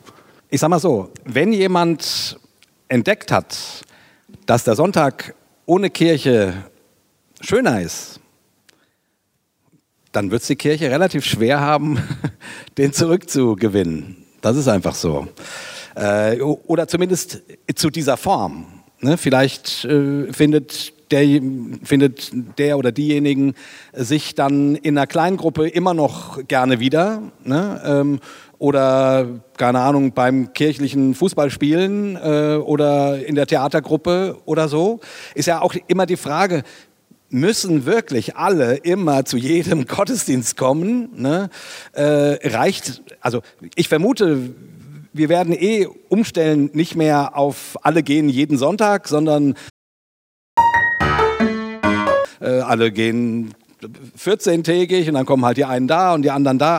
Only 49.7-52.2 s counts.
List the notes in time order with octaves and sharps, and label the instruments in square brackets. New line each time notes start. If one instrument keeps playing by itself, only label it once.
[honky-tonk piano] A#5
A#6
D2
A4
A3
G#2
C#5